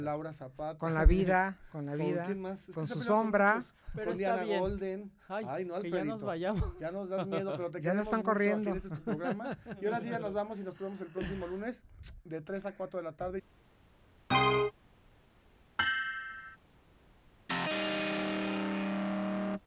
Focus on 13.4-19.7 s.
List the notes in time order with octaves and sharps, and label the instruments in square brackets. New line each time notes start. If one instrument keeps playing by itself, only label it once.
[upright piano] C2 G5 [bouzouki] G#3 D#4 G#4 [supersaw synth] C6 D#6
[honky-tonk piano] E6 G6 A6 A#6 C7 F#7
[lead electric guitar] F2 C3
G3 D#4